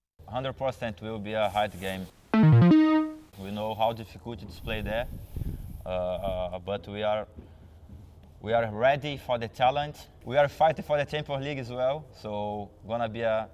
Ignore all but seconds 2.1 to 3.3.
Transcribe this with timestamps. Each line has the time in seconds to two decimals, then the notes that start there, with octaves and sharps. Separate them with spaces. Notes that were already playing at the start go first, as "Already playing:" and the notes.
2.34 A3
2.43 D#3
2.52 A#2
2.62 F3
2.71 D#4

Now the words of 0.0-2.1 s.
100% will be a hard game.